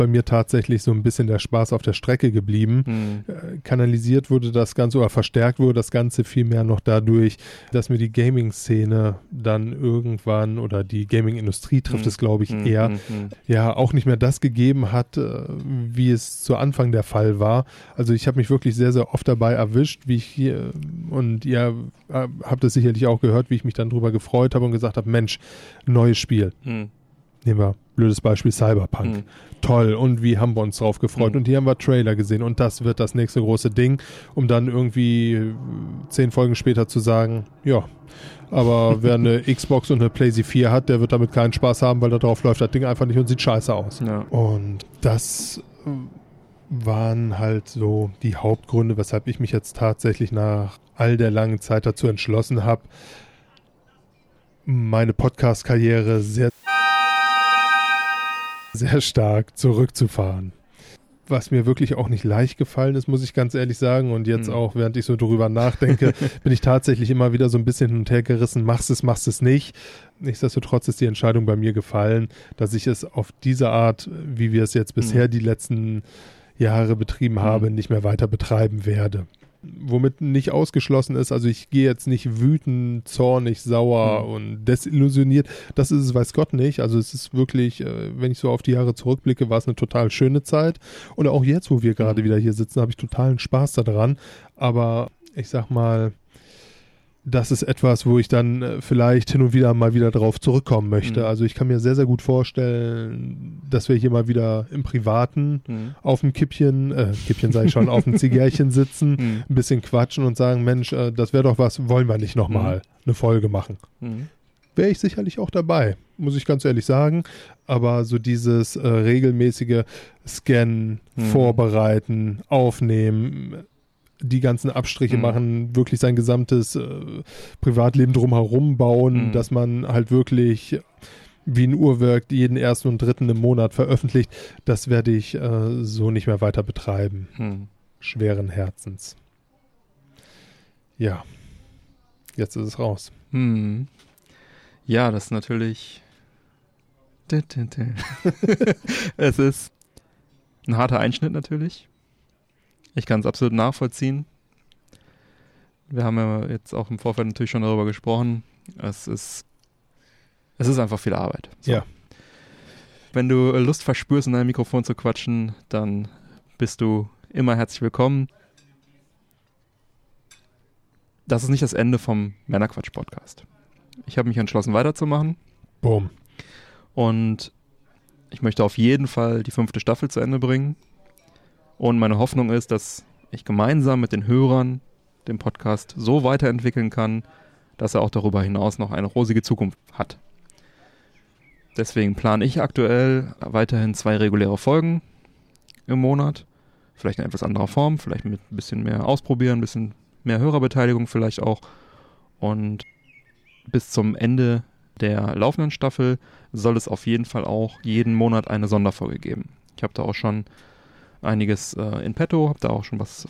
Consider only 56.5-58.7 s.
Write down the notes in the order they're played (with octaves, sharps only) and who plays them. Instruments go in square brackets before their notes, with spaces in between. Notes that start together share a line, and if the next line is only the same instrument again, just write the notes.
[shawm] G5 [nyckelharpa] A#5 D#6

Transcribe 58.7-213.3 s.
sehr stark zurückzufahren. Was mir wirklich auch nicht leicht gefallen ist, muss ich ganz ehrlich sagen. Und jetzt Mhm. auch, während ich so drüber nachdenke, bin ich tatsächlich immer wieder so ein bisschen hin und her gerissen. Machst es, machst es nicht. Nichtsdestotrotz ist die Entscheidung bei mir gefallen, dass ich es auf diese Art, wie wir es jetzt bisher die letzten Jahre betrieben habe, nicht mehr weiter betreiben werde. Womit nicht ausgeschlossen ist, also ich gehe jetzt nicht wütend, zornig, sauer Mhm. und desillusioniert. Das ist es, weiß Gott nicht. Also es ist wirklich, äh, wenn ich so auf die Jahre zurückblicke, war es eine total schöne Zeit. Und auch jetzt, wo wir gerade Mhm. wieder hier sitzen, habe ich totalen Spaß daran. Aber ich sag mal, das ist etwas, wo ich dann äh, vielleicht hin und wieder mal wieder drauf zurückkommen möchte. Mhm. Also ich kann mir sehr, sehr gut vorstellen, dass wir hier mal wieder im Privaten Hm. auf dem Kippchen, äh, Kippchen sage ich schon, auf dem Zigärchen sitzen, Hm. ein bisschen quatschen und sagen, Mensch, äh, das wäre doch was, wollen wir nicht nochmal eine Folge machen. Hm. Wäre ich sicherlich auch dabei, muss ich ganz ehrlich sagen. Aber so dieses äh, regelmäßige Scannen, Mhm. Vorbereiten, Aufnehmen, die ganzen Abstriche Mhm. machen, wirklich sein gesamtes äh, Privatleben drumherum bauen, Mhm. dass man halt wirklich wie ein Uhrwerk jeden ersten und dritten im Monat veröffentlicht, das werde ich äh, so nicht mehr weiter betreiben. Hm. Schweren Herzens. Ja, jetzt ist es raus. Hm. Ja, das ist natürlich. es ist ein harter Einschnitt natürlich. Ich kann es absolut nachvollziehen. Wir haben ja jetzt auch im Vorfeld natürlich schon darüber gesprochen. Es ist, es ist einfach viel Arbeit. So. Ja. Wenn du Lust verspürst, in dein Mikrofon zu quatschen, dann bist du immer herzlich willkommen. Das ist nicht das Ende vom Männerquatsch-Podcast. Ich habe mich entschlossen, weiterzumachen Boom. und ich möchte auf jeden Fall die fünfte Staffel zu Ende bringen. Und meine Hoffnung ist, dass ich gemeinsam mit den Hörern den Podcast so weiterentwickeln kann, dass er auch darüber hinaus noch eine rosige Zukunft hat. Deswegen plane ich aktuell weiterhin zwei reguläre Folgen im Monat. Vielleicht in etwas anderer Form, vielleicht mit ein bisschen mehr Ausprobieren, ein bisschen mehr Hörerbeteiligung vielleicht auch. Und bis zum Ende der laufenden Staffel soll es auf jeden Fall auch jeden Monat eine Sonderfolge geben. Ich habe da auch schon einiges äh, in petto, habe da auch schon was